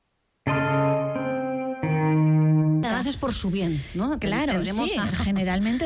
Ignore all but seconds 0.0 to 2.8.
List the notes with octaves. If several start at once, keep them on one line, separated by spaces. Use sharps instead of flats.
C#3 A4 D#5 C6 F6
C4
D#3